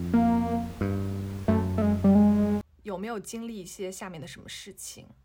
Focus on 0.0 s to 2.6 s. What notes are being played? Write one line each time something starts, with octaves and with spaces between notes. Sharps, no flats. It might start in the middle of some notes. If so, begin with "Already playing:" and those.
Already playing: F2
A#3
G2
F#2 A3
A3
G#3
G3
G#3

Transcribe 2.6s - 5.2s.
有没有经历一些下面的什么事情